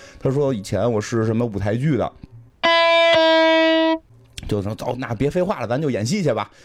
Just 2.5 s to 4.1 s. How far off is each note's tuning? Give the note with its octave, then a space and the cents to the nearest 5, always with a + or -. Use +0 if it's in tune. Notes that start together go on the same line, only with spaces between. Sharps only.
E4 +25
E4 -35